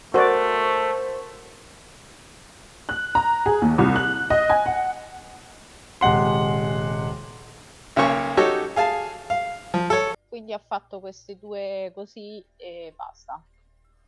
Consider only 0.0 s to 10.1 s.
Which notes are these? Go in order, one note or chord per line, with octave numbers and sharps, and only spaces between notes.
A3 F#4 A#4 C5 D5 F#5 C#6
F#6
A#5
G#4
D#2
C2
F#6
D#5
G#5
F#5
D#1 C3 G#3 F#5 C6
B1 C#3 A#3 C#4 C#6
D#4 F#4 G4 A4 C#5
G#4 F5 G#5 A5
F5
F3
A4 C#5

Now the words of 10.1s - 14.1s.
Quindi ha fatto queste due così e basta.